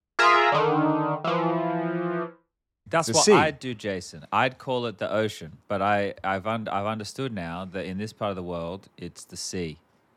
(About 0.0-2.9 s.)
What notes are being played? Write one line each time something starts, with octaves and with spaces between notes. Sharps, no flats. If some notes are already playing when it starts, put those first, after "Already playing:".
F4 G#4 A#4 E5 A#5
D3 D#3
E3 F3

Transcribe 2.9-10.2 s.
That's it's a what sea." I'd do, Jason. I'd call it the ocean, but I I've un- I've understood now that in this part of the world, it's the sea.